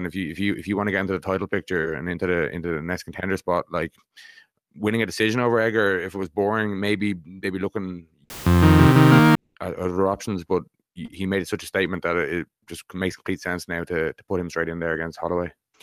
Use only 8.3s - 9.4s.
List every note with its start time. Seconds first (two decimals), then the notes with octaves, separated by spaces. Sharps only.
8.46 F2
8.62 D#3
8.79 C3
8.96 D#3
9.12 A#3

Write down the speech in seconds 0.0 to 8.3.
And if you if you if you want to get into the title picture and into the into the next contender spot, like winning a decision over Egger, if it was boring, maybe they'd be looking